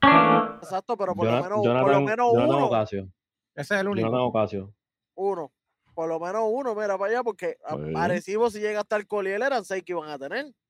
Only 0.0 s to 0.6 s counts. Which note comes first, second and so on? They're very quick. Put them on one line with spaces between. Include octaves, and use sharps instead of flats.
C#4 D4 E3 A#3 A3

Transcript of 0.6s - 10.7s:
Exacto, pero por lo menos, por lo menos uno. Ese es el único. Uno. Por lo menos uno, mira para allá, porque Arecibo, si llega hasta el Coliel, eran seis que iban a tener.